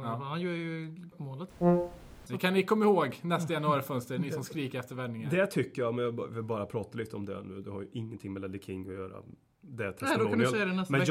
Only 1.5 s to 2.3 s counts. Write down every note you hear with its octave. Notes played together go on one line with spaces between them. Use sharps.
F3